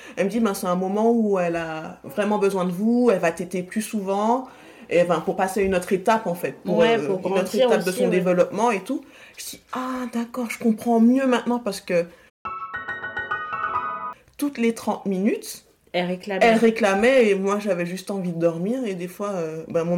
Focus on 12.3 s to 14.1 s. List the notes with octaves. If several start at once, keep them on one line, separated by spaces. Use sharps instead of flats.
C#6 E6
F#6 A#6
F#6 A#6
F#6 A#6
F#6 A#6
D#6 F#6
C#6 E6
D#6 F#6
C#6
B5 D#6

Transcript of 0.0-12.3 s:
Elle me dit, ben, c'est un moment où elle a vraiment besoin de vous, elle va téter plus souvent, et ben, pour passer à une autre étape, en fait, pour, Ouais, euh, pour une autre étape de son ouais. développement et tout. Je dis, ah d'accord, je comprends mieux maintenant parce que